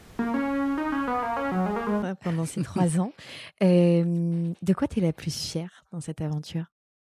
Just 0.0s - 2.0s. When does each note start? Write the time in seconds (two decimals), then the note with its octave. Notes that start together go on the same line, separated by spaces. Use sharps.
0.19 A#3
0.34 C#4
0.78 D#4
0.92 C#4
1.07 B3
1.22 A#3
1.37 C#4
1.52 F#3
1.66 G#3
1.76 A#3
1.87 G#3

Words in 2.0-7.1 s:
pendant ces trois ans. de quoi tu es la plus fière dans cette aventure?